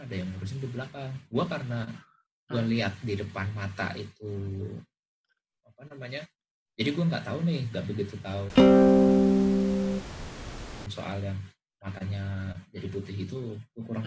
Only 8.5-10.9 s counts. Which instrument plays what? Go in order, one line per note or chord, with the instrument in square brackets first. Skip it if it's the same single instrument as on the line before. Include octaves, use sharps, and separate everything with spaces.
[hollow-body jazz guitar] G3 C4